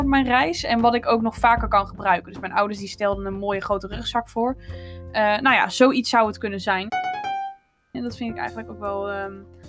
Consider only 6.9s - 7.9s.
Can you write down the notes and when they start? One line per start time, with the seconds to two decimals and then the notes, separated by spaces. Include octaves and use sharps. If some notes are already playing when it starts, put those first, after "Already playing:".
6.92 F#5
7.04 F#5
7.13 G#5
7.24 G5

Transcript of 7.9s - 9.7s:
En dat vind ik eigenlijk ook wel, um,